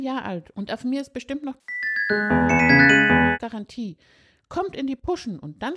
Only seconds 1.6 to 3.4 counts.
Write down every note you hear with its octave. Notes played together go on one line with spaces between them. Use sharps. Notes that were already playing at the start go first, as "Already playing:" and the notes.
B6
A6
G#6
G#3 F#6
E2
E2 C#7 E7
B6 D#7
C#3 G#6 B6
F#6 A6
G#3 D#7 F#7
E2